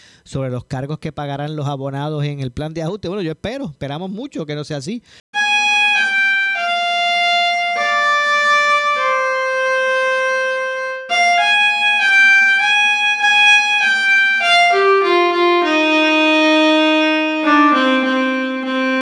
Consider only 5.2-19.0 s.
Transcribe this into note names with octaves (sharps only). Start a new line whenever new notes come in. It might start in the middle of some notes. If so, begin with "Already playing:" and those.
G#5
G5
F5
D5
C5
F5
G#5
G5
G#5
G#5
G5
F5
G4
F4
F4
D#4
D4
C4
C4
C4